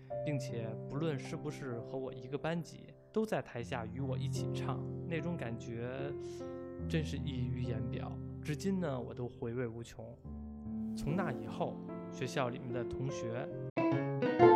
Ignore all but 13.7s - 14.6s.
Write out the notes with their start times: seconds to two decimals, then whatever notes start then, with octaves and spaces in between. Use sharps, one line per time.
13.78 E4
13.92 C#3
14.22 B3 D#4
14.39 F4 A4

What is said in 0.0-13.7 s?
并且不论是不是和我一个班级，都在台下与我一起唱，那种感觉真是溢于言表，至今呢我都回味无穷。从那以后，学校里面的同学